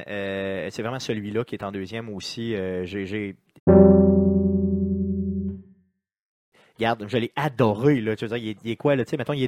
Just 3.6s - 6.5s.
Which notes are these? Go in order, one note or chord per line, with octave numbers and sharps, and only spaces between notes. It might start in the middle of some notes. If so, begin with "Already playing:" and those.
F2 F#3 G3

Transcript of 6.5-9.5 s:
regarde, je l'ai adoré. Là, tu veux dire, il est, il est quoi là Tu sais, mettons, il est